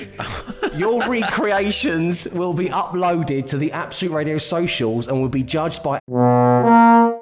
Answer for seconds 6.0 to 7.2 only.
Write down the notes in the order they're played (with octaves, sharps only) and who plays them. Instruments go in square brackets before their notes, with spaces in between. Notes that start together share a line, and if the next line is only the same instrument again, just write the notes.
[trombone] B2
A#3